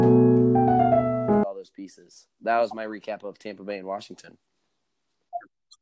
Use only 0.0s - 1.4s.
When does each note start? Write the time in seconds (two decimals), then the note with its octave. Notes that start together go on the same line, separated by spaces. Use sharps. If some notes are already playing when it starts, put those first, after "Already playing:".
Already playing: B2 F#3 A3 G#5
0.55 G5
0.68 F#5
0.79 F5
0.92 E5
1.28 G#3